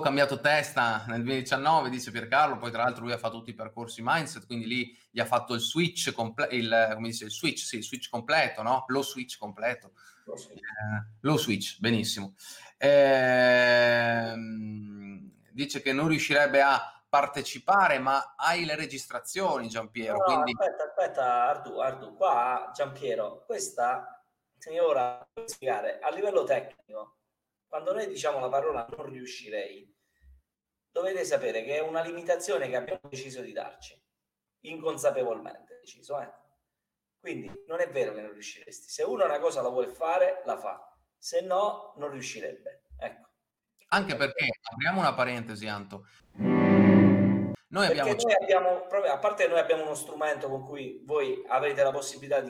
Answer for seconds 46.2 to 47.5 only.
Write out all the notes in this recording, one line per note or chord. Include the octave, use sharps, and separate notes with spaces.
G#2 B2 E3 G3 C#4 D4